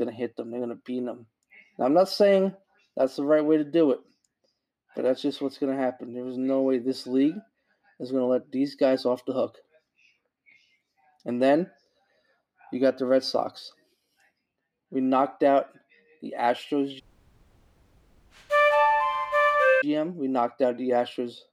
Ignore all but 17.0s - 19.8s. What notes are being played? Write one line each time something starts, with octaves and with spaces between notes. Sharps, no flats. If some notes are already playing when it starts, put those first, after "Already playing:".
D5
A5
C6
D5
C5